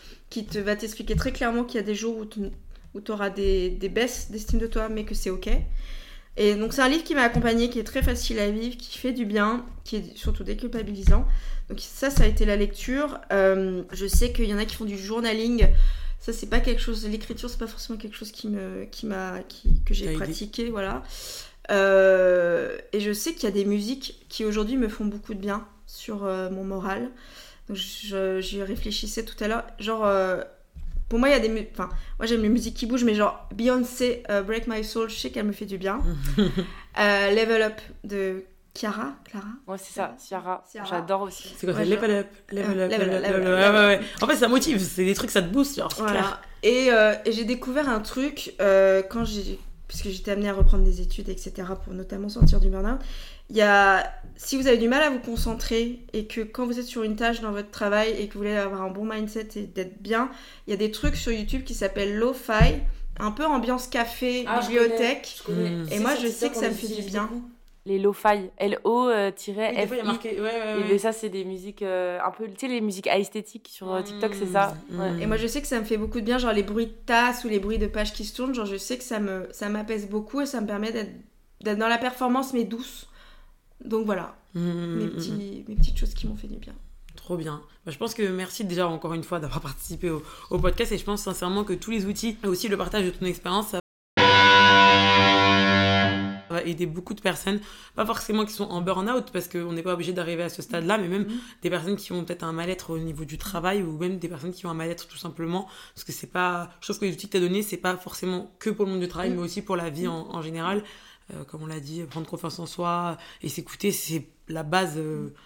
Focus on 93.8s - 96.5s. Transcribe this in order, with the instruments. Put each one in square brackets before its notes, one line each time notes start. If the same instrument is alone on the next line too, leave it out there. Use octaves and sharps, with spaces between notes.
[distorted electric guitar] G2 B4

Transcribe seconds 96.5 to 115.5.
va aider beaucoup de personnes, pas forcément qui sont en burn-out parce qu'on n'est pas obligé d'arriver à ce stade-là, mais même des personnes qui ont peut-être un mal-être au niveau du travail ou même des personnes qui ont un mal-être tout simplement. Parce que c'est pas, je trouve que les outils que tu as donnés, c'est pas forcément que pour le monde du travail, mais aussi pour la vie en, en général. Euh, comme on l'a dit, prendre confiance en soi et s'écouter, c'est la base euh,